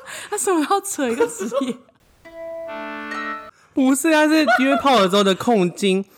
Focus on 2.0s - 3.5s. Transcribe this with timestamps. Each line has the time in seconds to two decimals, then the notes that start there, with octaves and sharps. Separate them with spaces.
2.25 E4
2.67 A3 D4
3.11 D#5 E6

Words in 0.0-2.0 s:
他什么要扯一个职业？